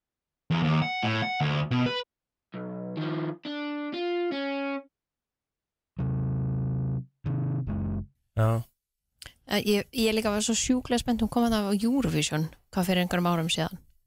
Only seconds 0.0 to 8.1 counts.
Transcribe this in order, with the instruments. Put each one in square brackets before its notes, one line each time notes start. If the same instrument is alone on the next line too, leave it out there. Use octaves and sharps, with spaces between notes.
[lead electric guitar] E2
D#2
F#5
A2
F#5
D2
B2
B4
[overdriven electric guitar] B1
D#3 F3
D4
F4
C#4
[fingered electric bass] C3 F#3
C3 D#3
F#1 G#3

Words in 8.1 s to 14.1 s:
Já, Eh, Ég, ég líka var svo sjúklega spennt hún kom að það á Eurovision hvað fyrir einhverjum árum síðan.